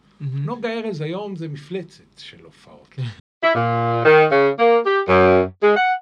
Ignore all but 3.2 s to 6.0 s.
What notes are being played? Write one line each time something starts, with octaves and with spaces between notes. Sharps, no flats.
E4
A#2
D#3
C#3
A#3
G4
F#2
G#3
F#5